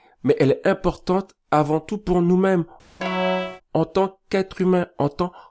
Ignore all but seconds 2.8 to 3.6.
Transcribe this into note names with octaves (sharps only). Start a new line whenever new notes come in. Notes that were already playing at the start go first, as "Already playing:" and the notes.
F#3 E4 C#5 E5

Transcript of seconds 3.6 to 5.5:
en tant qu'être humain, en tant